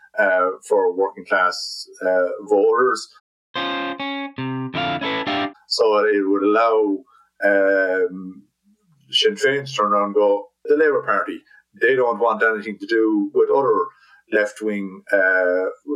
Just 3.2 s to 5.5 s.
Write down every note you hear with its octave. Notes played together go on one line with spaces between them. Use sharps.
C#4 F4 C5
C#4
C3
F2 D3 E4 F#4 F5
C#4 E4 A4 B4
D4 G4 D5 E5 F5 G5